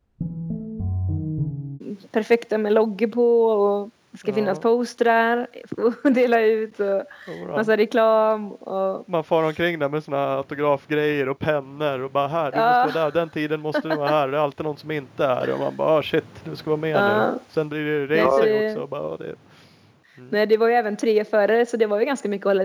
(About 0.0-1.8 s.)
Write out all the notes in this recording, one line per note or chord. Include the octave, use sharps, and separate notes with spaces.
E3
A3
F#2
D#3
C#3